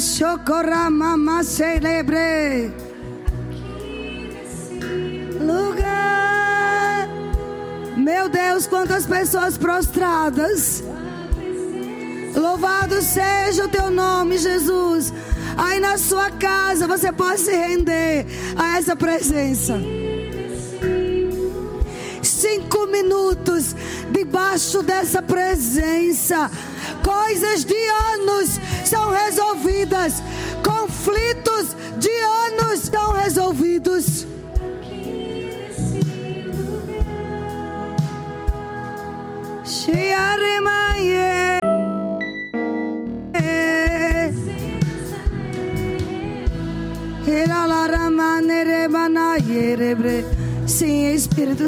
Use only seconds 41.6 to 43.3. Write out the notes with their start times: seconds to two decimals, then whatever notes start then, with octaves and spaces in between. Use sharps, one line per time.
41.62 G#1 G3 E5
42.21 B6
42.54 G#2 A#3
43.05 D#1